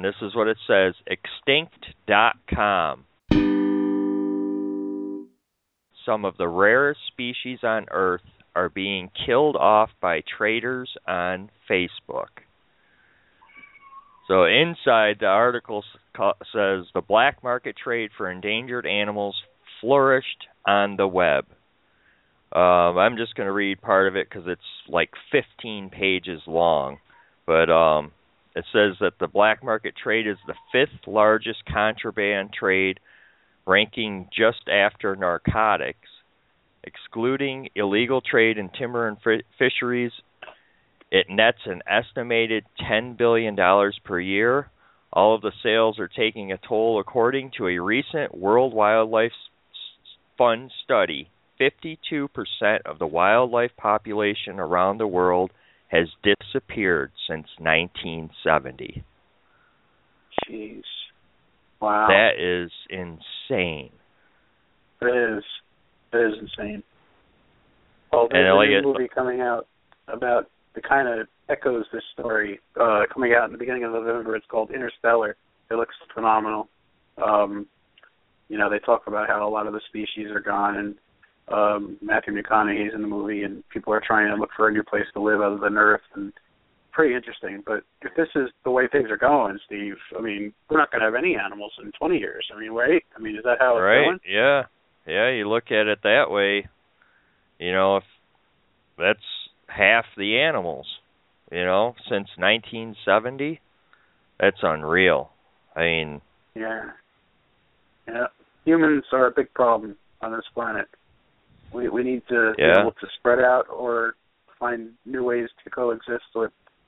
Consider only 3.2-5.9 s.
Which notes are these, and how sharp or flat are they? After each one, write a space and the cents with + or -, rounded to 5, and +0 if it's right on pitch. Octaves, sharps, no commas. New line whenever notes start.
G3 +0 B3 +0 D4 +40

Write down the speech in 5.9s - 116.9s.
Some of the rarest species on Earth are being killed off by traders on Facebook. So inside the article says the black market trade for endangered animals flourished on the web. Um, I'm just going to read part of it because it's like 15 pages long. But um, it says that the black market trade is the fifth largest contraband trade, ranking just after narcotics. Excluding illegal trade in timber and fi- fisheries, it nets an estimated $10 billion per year. All of the sales are taking a toll according to a recent World Wildlife S- Fund study. 52% of the wildlife population around the world has disappeared since 1970. Jeez. Wow. That is insane. It is. It is insane. Well, And there's a like new movie coming out about the kind of echoes this story. Uh, coming out in the beginning of November. It's called Interstellar. It looks phenomenal. Um, you know, they talk about how a lot of the species are gone, and um, Matthew McConaughey's in the movie, and people are trying to look for a new place to live other than Earth, and pretty interesting. But if this is the way things are going, Steve, I mean, we're not going to have any animals in 20 years. I mean, right? I mean, is that how it's right? going? Yeah. Yeah, you look at it that way. You know, if that's half the animals, you know, since 1970, that's unreal. I mean, Yeah. Yeah. Humans are a big problem on this planet. We we need to Yeah. be able to spread out or find new ways to coexist with